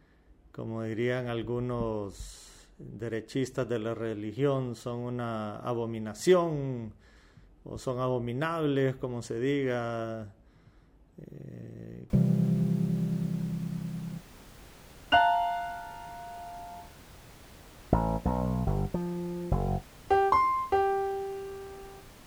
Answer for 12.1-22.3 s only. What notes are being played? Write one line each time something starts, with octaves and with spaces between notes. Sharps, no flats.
C3 E3 F3 G3
F5 A5 A#5 F#6 F7
A1
B1
G1
F3
F#1
G4
C6
G4